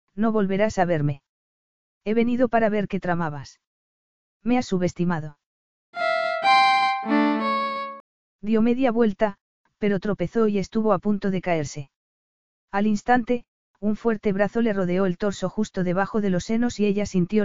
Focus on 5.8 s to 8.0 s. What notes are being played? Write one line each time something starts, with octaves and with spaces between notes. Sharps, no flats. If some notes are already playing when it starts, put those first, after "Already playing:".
E5 F5
G5 C6
A3 D4
C#5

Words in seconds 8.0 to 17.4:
Dio media vuelta, pero tropezó y estuvo a punto de caerse. Al instante, un fuerte brazo le rodeó el torso justo debajo de los senos y ella sintió